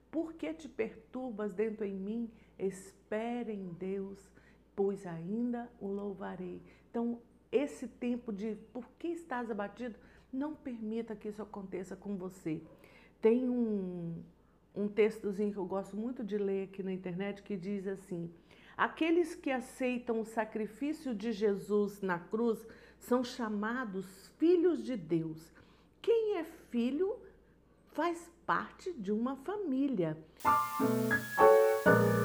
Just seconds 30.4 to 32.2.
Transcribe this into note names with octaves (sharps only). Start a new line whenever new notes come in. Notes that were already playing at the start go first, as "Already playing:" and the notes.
A5 C6 D6 F6
B2 A3
G#6
F#4 A4 C#5 G5 A5 C#6
A#1 G#3 B3 A#4 D5 F#6